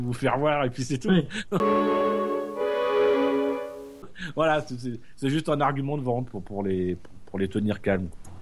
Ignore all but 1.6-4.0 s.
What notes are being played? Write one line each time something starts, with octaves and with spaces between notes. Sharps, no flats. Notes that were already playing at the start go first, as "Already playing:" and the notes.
Already playing: G#3 D4 F#4 A4 C#5
C#4 G#4 B4 D5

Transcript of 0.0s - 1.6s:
vous faire voir et puis c'est tout. Ouais.